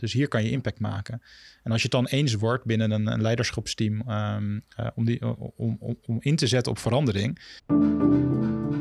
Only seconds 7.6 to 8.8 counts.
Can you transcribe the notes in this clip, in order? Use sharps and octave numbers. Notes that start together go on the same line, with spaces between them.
E2 E3 A3 D4
E2 C3 G3 D4
E2 E3 A3
D3